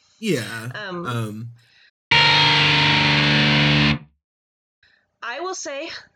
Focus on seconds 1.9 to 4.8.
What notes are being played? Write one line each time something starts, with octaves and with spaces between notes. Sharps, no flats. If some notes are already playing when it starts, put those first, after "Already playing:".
D2 A#4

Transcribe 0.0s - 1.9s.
Yeah. Um, um